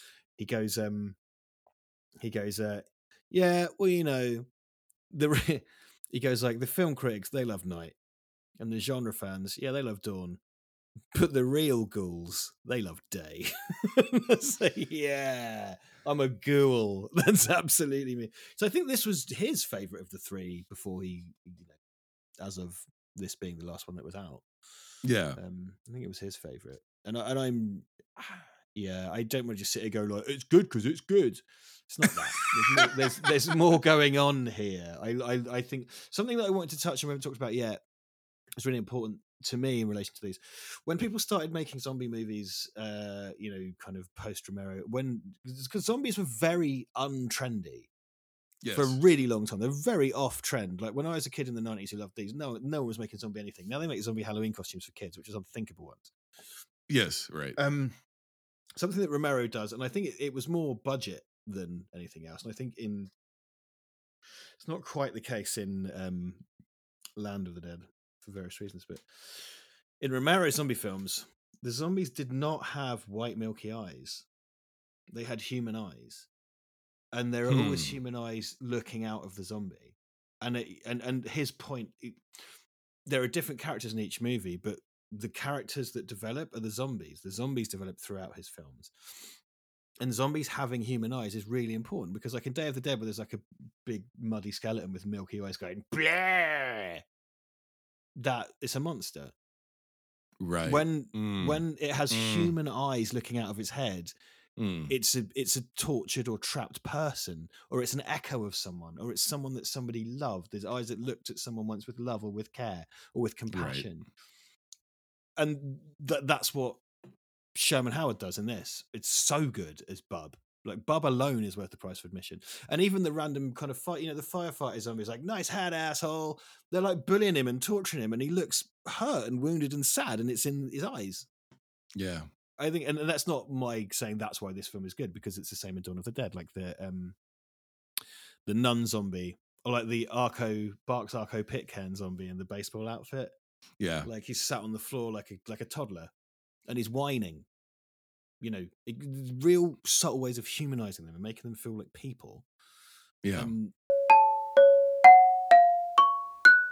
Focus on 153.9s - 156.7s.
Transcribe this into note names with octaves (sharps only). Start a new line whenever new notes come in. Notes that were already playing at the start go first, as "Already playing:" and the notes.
Already playing: C#5
A5
C#5
F#5
F5
C#6
F#6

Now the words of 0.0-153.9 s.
He goes, um, he goes, uh, yeah, well, you know, the he goes like the film critics they love night, and the genre fans, yeah, they love dawn, but the real ghouls they love day. Yeah, I'm a ghoul. That's absolutely me. So I think this was his favorite of the three before he, you know, as of this being the last one that was out. Yeah. Um, I think it was his favorite, and I, and I'm, yeah, I don't want to just sit here and go like it's good because it's good. It's not that. There's more, there's, there's more going on here. I, I I think something that I wanted to touch on we haven't talked about yet. It's really important to me in relation to these. When people started making zombie movies, uh, you know, kind of post Romero, when because zombies were very untrendy Yes. for a really long time. They're very off trend. Like when I was a kid in the nineties who loved these, no no one was making zombie anything. Now they make zombie Halloween costumes for kids, which is unthinkable once. yes. Right. Um, something that Romero does, and I think it, it was more budget than anything else. And I think in it's not quite the case in um, Land of the Dead for various reasons, but in Romero's zombie films, the zombies did not have white milky eyes; they had human eyes, and there are always Hmm. human eyes looking out of the zombie. And it, and and his point, it- there are different characters in each movie, but the characters that develop are the zombies. The zombies develop throughout his films. And zombies having human eyes is really important because, like in Day of the Dead, where there's like a big muddy skeleton with milky eyes going, Blah! That it's a monster. right. When Mm. when it has Mm. human eyes looking out of its head, Mm. it's a it's a tortured or trapped person, or it's an echo of someone, or it's someone that somebody loved. There's eyes that looked at someone once with love or with care or with compassion, and that that's what Sherman Howard does in this. It's so good as Bub. Like Bub alone is worth the price of admission, and even the random kind of fight. You know, the firefighter zombie is like, "Nice hat, asshole." They're like bullying him and torturing him, and he looks hurt and wounded and sad, and it's in his eyes. yeah. I think, and that's not my saying that's why this film is good because it's the same in Dawn of the Dead, like the um the nun zombie, or like the Arco Barks Arco Pitcairn zombie in the baseball outfit. Yeah. Like he's sat on the floor like a like a toddler, and he's whining. You know, real subtle ways of humanizing them and making them feel like people. Yeah. Um,